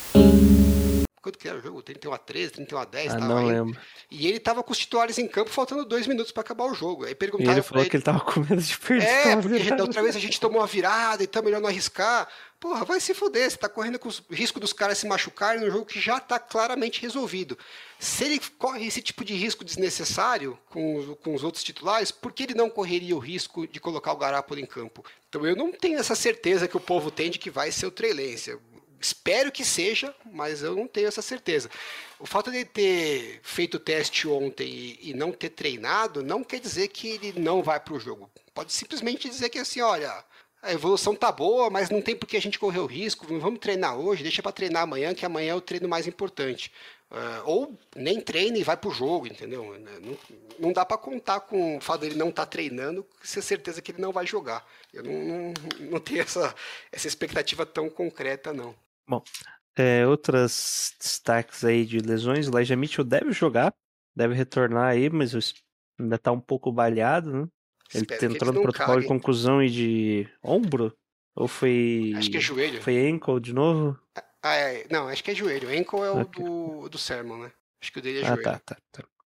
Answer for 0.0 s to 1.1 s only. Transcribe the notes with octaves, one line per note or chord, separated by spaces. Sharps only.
D2 G2 G3 G#3 C#4